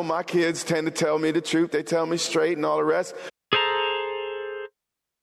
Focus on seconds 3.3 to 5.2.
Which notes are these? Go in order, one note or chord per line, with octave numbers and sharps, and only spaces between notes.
G#4 A4 C5 A5 A#5